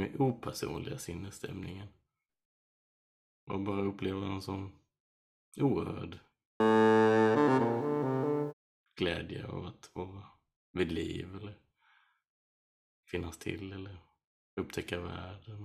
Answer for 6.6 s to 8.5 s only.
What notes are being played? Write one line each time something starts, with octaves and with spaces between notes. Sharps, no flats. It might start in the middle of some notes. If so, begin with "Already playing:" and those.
Already playing: A2
D3
C3
A#2
D3
C3
D3